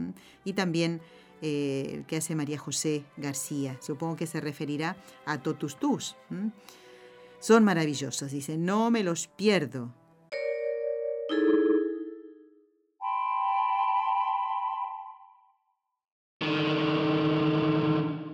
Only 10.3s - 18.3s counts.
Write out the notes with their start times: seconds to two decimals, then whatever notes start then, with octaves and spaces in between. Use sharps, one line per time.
10.32 A#4 C#5 D5
11.29 D#4 E4 G#4 A4
13.01 G5 A5 B5 C6
16.42 D3 D#3